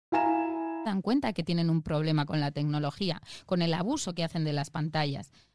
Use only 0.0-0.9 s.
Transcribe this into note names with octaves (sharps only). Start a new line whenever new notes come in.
E4 F5 G#5 A#5 E7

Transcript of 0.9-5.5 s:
dan cuenta que tienen un problema con la tecnología, con el abuso que hacen de las pantallas.